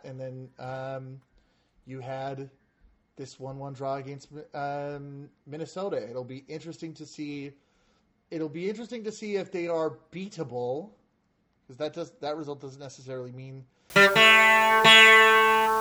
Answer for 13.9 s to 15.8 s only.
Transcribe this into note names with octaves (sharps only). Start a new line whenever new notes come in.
G3
A3
A3